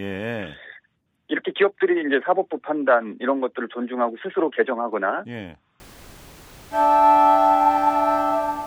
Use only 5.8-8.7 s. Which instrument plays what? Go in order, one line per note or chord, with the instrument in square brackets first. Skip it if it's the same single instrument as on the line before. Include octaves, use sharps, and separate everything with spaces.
[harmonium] D4 E5 G5 [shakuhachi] A5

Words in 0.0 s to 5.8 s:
예. 이렇게 기업들이 이제 사법부 판단 이런 것들을 존중하고 스스로 개정하거나 예.